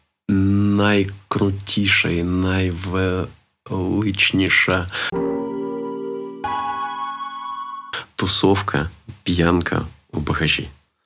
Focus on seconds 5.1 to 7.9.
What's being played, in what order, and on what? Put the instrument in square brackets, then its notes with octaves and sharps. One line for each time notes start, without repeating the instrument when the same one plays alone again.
[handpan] F3 A#3 C#4 [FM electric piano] G4 A#4 B5
[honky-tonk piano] G#5 [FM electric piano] B5 F#6 [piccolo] C#6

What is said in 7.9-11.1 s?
тусовка, п'янка у багажі.